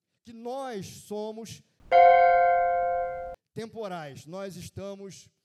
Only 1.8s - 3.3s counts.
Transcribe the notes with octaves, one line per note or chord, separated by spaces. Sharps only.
C5 F5 F#5